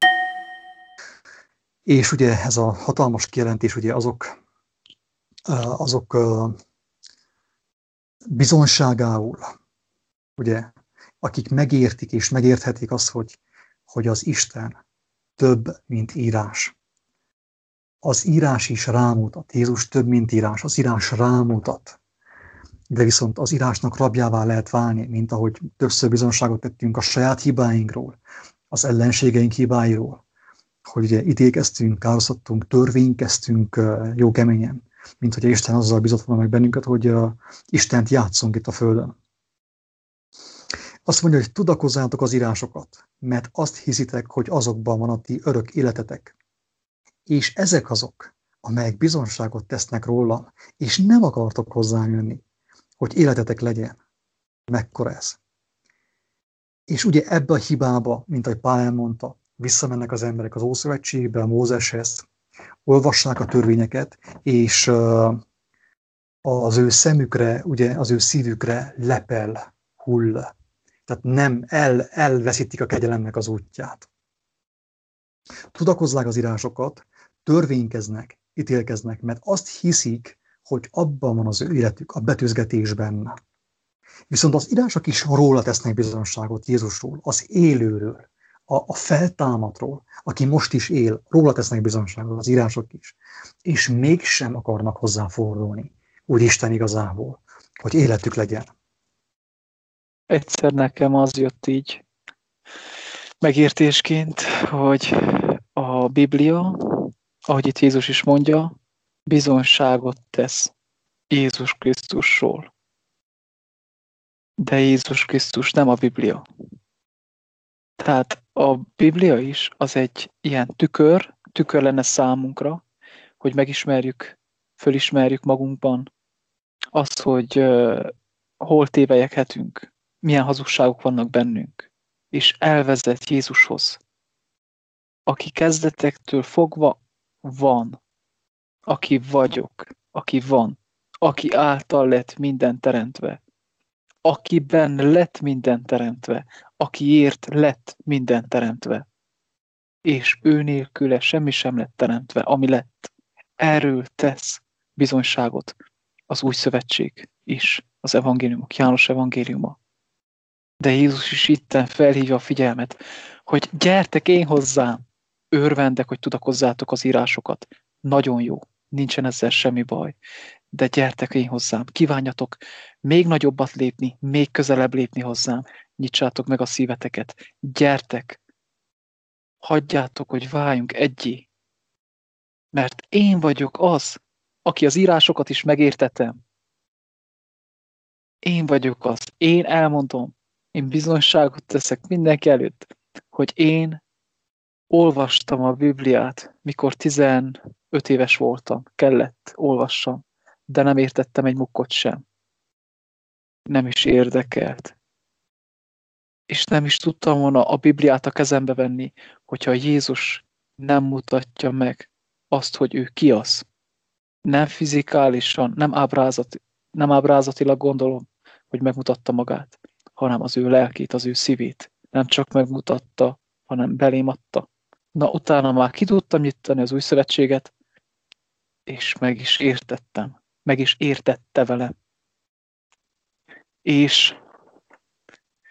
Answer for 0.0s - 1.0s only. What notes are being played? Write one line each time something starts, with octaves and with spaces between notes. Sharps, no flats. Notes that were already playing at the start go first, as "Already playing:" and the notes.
F#5 A#6 G7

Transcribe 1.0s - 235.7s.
És ugye ez a hatalmas kijelentés, ugye azok, azok bizonságául, ugye, akik megértik és megérthetik azt, hogy, hogy az Isten több, mint írás. Az írás is rámutat, Jézus több, mint írás, az írás rámutat. De viszont az írásnak rabjává lehet válni, mint ahogy többször bizonságot tettünk a saját hibáinkról, az ellenségeink hibáiról, hogy ugye ítélkeztünk, károztattunk, törvénykeztünk jó keményen, mint hogy Isten azzal bizott volna meg bennünket, hogy uh, Istent játszunk itt a Földön. Azt mondja, hogy tudakozzátok az írásokat, mert azt hiszitek, hogy azokban van a ti örök életetek. És ezek azok, amelyek bizonságot tesznek rólam, és nem akartok hozzám jönni, hogy életetek legyen. Mekkora ez? És ugye ebbe a hibába, mint ahogy Pál mondta, visszamennek az emberek az Ószövetségbe, a Mózeshez, olvassák a törvényeket, és az ő szemükre, ugye az ő szívükre lepel, hull. Tehát nem el, elveszítik a kegyelemnek az útját. Tudakozzák az írásokat, törvénykeznek, ítélkeznek, mert azt hiszik, hogy abban van az ő életük, a betűzgetésben. Viszont az írások is róla tesznek bizonyságot Jézusról, az élőről, a, a feltámadról, aki most is él, róla tesznek bizonyságot az írások is, és mégsem akarnak hozzá fordulni, úgy Isten igazából, hogy életük legyen. Egyszer nekem az jött így megértésként, hogy a Biblia, ahogy itt Jézus is mondja, bizonyságot tesz Jézus Krisztusról. De Jézus Krisztus nem a Biblia. Tehát a Biblia is az egy ilyen tükör, tükör lenne számunkra, hogy megismerjük, fölismerjük magunkban azt, hogy uh, hol tévejekhetünk, milyen hazugságok vannak bennünk, és elvezet Jézushoz, aki kezdetektől fogva van, aki vagyok, aki van, aki által lett minden teremtve, akiben lett minden teremtve, akiért lett minden teremtve, és ő nélküle semmi sem lett teremtve, ami lett. Erről tesz bizonyságot az új szövetség is, az evangéliumok, János evangéliuma. De Jézus is itten felhívja a figyelmet, hogy gyertek én hozzám, örvendek, hogy tudakozzátok az írásokat. Nagyon jó, nincsen ezzel semmi baj. De gyertek én hozzám, kívánjatok még nagyobbat lépni, még közelebb lépni hozzám, nyitsátok meg a szíveteket, gyertek, hagyjátok, hogy váljunk egyé. Mert én vagyok az, aki az írásokat is megértetem. Én vagyok az, én elmondom, én bizonyságot teszek mindenki előtt, hogy én olvastam a Bibliát, mikor 15 éves voltam, kellett olvassam, de nem értettem egy mukkot sem. Nem is érdekelt. És nem is tudtam volna a Bibliát a kezembe venni, hogyha Jézus nem mutatja meg azt, hogy ő ki az. Nem fizikálisan, nem, ábrázati, nem ábrázatilag gondolom, hogy megmutatta magát, hanem az ő lelkét, az ő szívét. Nem csak megmutatta, hanem belém adta. Na, utána már ki tudtam nyitani az új szövetséget, és meg is értettem. Meg is értette vele. És